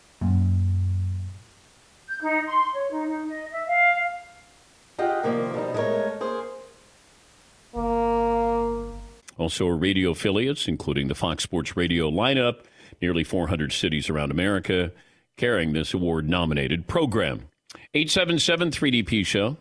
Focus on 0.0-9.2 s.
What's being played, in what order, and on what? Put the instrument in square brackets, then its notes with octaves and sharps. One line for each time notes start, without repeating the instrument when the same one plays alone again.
[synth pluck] F#2 A#2
[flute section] G6
D#4
C6
C#5
D#4
D#4
D#5
E5
F5
[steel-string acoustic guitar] F4 G4 G#4 D#5 F#5 G5
C3 D#3 F3 G3 A#3
B2 F3 G3 D#4
G#3 A3 D4 G4 A#4 C#5
A#3 G#4 C5
[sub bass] G1 [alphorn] A#3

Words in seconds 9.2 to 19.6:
Also, our radio affiliates, including the Fox Sports Radio lineup, nearly 400 cities around America carrying this award nominated program. 877 3DP Show.